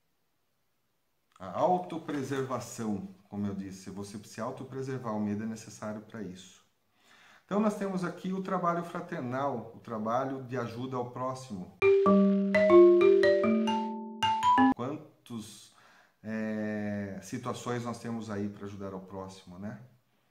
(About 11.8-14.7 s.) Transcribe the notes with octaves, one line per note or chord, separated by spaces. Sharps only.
G4
G3
D#5
F4
G4
D5
A3
A5
A5
B5
C4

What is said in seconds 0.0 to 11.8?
A autopreservação, como eu disse, você se autopreservar, o medo é necessário para isso. Então nós temos aqui o trabalho fraternal, o trabalho de ajuda ao próximo.